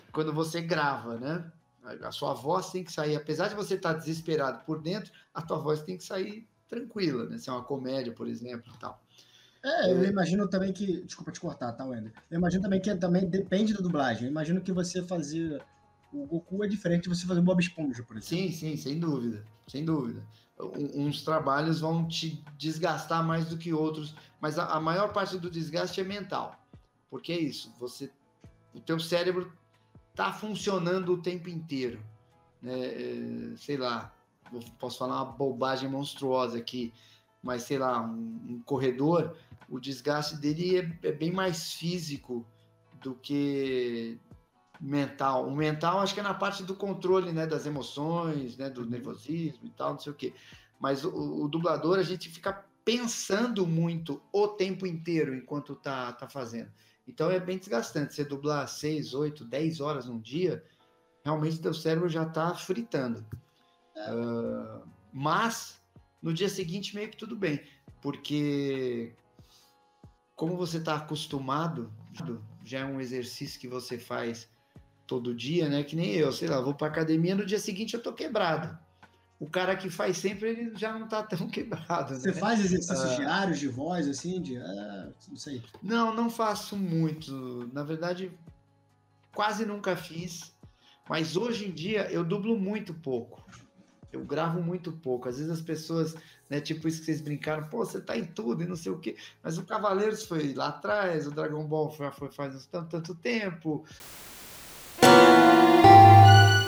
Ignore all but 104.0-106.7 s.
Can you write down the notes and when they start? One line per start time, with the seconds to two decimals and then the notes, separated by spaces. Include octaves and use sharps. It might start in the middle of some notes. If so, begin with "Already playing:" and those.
105.03 E3 A#3 B3 C#4 F4
105.84 G#2 G4
106.25 F#6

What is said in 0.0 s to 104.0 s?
quando você grava, né? A sua voz tem que sair, apesar de você estar tá desesperado por dentro, a tua voz tem que sair tranquila, né? Se é uma comédia, por exemplo, e tal. É, eu imagino também que. Desculpa te cortar, tá, Wender? Eu imagino também que também depende da dublagem. Eu imagino que você fazer. O Goku é diferente de você fazer o Bob Esponja, por exemplo. Sim, sim, sem dúvida. Sem dúvida. uns trabalhos vão te desgastar mais do que outros, mas a, a maior parte do desgaste é mental. Porque é isso, você o teu cérebro tá funcionando o tempo inteiro. Né? É, sei lá, posso falar uma bobagem monstruosa aqui, mas sei lá, um, um corredor, o desgaste dele é, é, bem mais físico do que mental. O mental acho que é na parte do controle, né, das emoções, né, do nervosismo e tal, não sei o quê. Mas o, o dublador a gente fica pensando muito o tempo inteiro enquanto tá, tá fazendo. Então é bem desgastante. Você dublar 6, 8, 10 horas num dia, realmente teu cérebro já está fritando. Uh, mas no dia seguinte meio que tudo bem, porque como você está acostumado, já é um exercício que você faz todo dia, né? Que nem eu, sei lá, vou para academia, no dia seguinte eu tô quebrado o cara que faz sempre ele já não está tão quebrado. Você né? faz exercícios uh, diários de voz, assim, de. Uh, não sei. Não, não faço muito. Na verdade, quase nunca fiz. Mas hoje em dia eu dublo muito pouco. Eu gravo muito pouco. Às vezes as pessoas, né, tipo isso que vocês brincaram, pô, você tá em tudo e não sei o quê. Mas o Cavaleiros foi lá atrás, o Dragon Ball foi, foi faz tanto, tanto tempo,